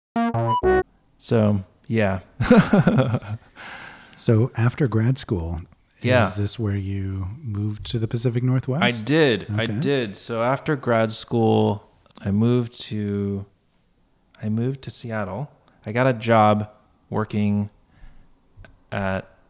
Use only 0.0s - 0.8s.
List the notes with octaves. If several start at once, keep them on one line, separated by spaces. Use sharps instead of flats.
A#3
A#2
B5
C2 F#4